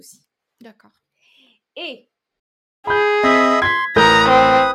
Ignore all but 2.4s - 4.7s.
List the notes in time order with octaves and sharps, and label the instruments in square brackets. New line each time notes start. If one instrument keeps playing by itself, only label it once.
[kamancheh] G#4 [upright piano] B5 G6
[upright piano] C4 [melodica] D#5 E5 B5
[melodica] C6 [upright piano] G#6 B6
[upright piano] A1 A#4 G6 [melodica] B4 D#6 [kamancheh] A#5
[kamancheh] C4